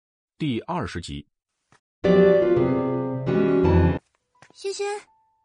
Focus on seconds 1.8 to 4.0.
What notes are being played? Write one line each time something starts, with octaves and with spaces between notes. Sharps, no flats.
F3 F#3 B3 G4 D5
F4 B4
C3 G#4
E3 G3 G#3 B3 C#4 F#4
F2 C#3 E3 A5